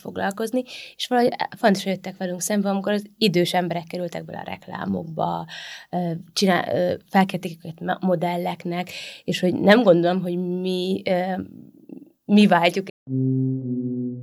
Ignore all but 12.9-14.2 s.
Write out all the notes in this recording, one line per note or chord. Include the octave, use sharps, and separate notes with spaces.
C3
B2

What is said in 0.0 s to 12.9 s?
foglalkozni, és valahogy fontos, hogy jöttek velünk szembe, amikor az idős emberek kerültek bele a reklámokba, csinál, felkérték őket modelleknek, és hogy nem gondolom, hogy mi mi váltjuk